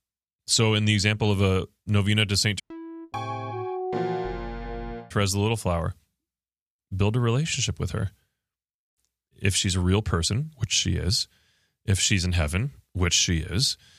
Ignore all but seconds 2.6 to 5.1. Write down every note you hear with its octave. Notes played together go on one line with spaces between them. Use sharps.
E4
A2 C3 G5 G#5 C#6
F#4
A#2 E3 F3
F#1
A#3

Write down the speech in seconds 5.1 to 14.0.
Therese the Little Flower, build a relationship with her. If she's a real person, which she is, if she's in heaven, which she is,